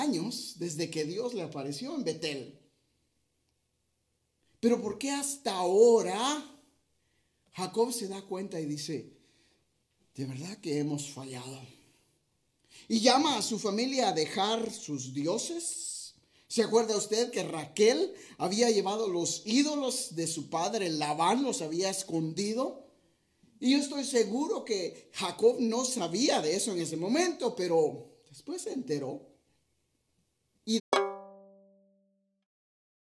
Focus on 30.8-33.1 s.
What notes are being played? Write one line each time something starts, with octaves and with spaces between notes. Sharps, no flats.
G3 C#5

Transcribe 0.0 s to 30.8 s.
años desde que Dios le apareció en Betel? Pero ¿por qué hasta ahora Jacob se da cuenta y dice, de verdad que hemos fallado? Y llama a su familia a dejar sus dioses. ¿Se acuerda usted que Raquel había llevado los ídolos de su padre Labán, los había escondido? Y yo estoy seguro que Jacob no sabía de eso en ese momento, pero después se enteró y